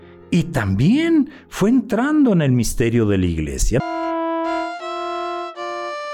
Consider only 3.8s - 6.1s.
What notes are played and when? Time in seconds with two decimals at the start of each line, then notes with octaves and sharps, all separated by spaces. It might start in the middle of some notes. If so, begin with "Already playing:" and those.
Already playing: E4 F5
4.45 F5
4.82 F4 E5
5.56 F4 D5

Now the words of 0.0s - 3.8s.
Y también fue entrando en el misterio de la iglesia.